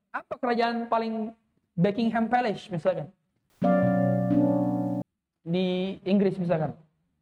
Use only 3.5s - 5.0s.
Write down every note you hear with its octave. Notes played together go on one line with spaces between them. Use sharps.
F#3 B3 C#4 D5 F5
B2 C#4
B3 C#4 D4